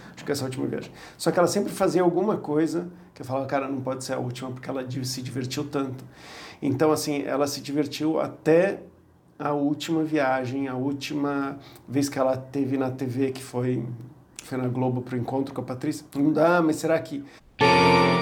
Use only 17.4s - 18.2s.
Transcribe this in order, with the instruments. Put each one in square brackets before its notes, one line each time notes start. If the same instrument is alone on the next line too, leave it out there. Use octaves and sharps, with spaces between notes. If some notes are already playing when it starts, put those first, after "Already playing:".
[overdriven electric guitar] C3 F3 [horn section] A3 C#4 [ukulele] A4 [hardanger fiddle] A#4 D6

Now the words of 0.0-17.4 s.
Acho que essa é a última viagem. Só que ela sempre fazia alguma coisa que eu falava, cara, não pode ser a última, porque ela se divertiu tanto. Então, assim, ela se divertiu até a última viagem, a última vez que ela teve na TV, que foi, foi na Globo pro encontro com a Patrícia. Não dá, mas será que.